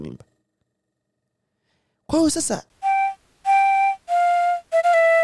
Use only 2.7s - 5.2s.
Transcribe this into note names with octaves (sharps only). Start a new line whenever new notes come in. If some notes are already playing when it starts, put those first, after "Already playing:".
G5
G5
F5
E5
F5
E5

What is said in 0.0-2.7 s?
mimba. Kwa hiyo sasa